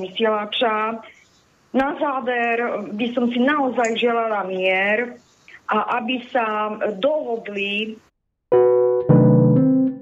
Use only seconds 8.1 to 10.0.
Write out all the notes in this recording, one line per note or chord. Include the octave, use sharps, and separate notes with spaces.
F#4 B4
C3 D#3 F#3 A3 D4 B4
C4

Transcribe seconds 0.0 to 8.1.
vysielača. Na záver by som si naozaj želala mier a aby sa dohodli